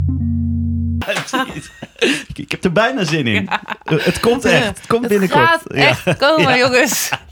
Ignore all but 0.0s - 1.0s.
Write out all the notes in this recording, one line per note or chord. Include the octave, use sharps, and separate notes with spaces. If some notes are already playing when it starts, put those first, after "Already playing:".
Already playing: F2 C#3
C4
A#3